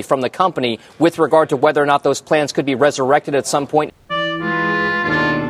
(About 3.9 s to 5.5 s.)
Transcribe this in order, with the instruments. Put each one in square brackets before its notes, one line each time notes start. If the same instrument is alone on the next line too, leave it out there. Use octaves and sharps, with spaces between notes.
[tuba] E3 [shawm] D5
[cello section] G#3 G#4 B4 [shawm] F4
[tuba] D#2 [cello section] B2 D4 A4 [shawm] F4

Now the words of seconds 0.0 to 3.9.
from the company with regard to whether or not those plans could be resurrected at some point